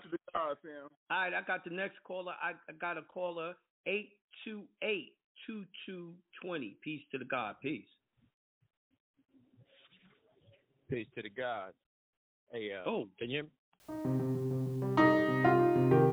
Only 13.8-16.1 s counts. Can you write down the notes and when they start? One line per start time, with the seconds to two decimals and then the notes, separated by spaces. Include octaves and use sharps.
13.88 D#4
14.05 C3
14.19 C3
14.35 C3
14.51 C3
14.66 C3
14.82 G3
14.97 G3 D#4
15.13 G3
15.28 C3
15.44 G3 F4
15.59 D#4
15.76 C3
15.91 D#3 G4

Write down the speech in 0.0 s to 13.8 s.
Peace to the God, fam. All right, I got the next caller. I, I got a caller eight two eight two two twenty. Peace to the God. Peace. Peace to the God. Hey, uh, oh, can you?